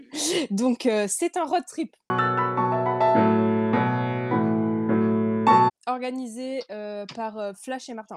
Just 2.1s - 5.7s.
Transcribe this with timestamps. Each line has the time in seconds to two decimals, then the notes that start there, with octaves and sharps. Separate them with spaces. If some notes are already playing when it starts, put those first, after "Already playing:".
Already playing: B2 F#3 C#6 F#6
2.18 E6 A6
2.37 B5 E6
2.57 B2 F#3 A5 C#6
2.72 E5 A5
2.86 F#5 B5
3.00 E5 A5
3.15 A2 F#3
3.73 B2 F#3
4.31 A2 E3 F#5 B5
4.89 A2 F#3
5.47 B2 F#3 A5 C#6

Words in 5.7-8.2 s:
organisé euh, par euh, Flash et Martin.